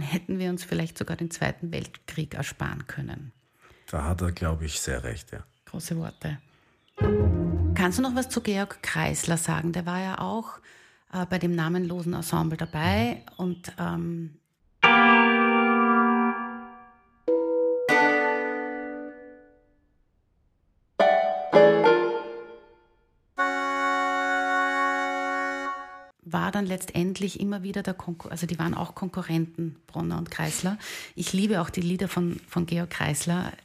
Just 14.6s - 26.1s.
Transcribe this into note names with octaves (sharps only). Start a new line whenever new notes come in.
A#3 B3 G4 A#4
E4 B4
B3 D4 A4 B6
D5 E5 F#5 G5
E3 A3 G#4 D5
F4 A#4 A5
C#4 F#4 F#5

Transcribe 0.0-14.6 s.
hätten wir uns vielleicht sogar den Zweiten Weltkrieg ersparen können. Da hat er, glaube ich, sehr recht, ja. Große Worte. Kannst du noch was zu Georg Kreisler sagen? Der war ja auch äh, bei dem namenlosen Ensemble dabei und ähm,